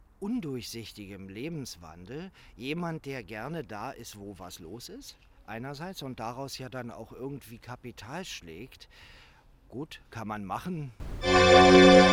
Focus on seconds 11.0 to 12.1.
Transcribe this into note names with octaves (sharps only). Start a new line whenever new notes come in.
F#2 F#4 C5 D6 A6